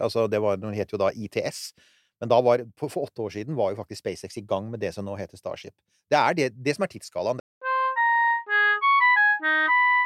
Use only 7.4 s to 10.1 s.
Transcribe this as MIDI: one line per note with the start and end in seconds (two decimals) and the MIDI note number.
7.64 7.90 72
7.97 8.36 82
8.49 8.73 68
8.82 8.96 85
9.00 9.12 83
9.16 9.33 80
9.43 9.63 63
9.68 10.03 83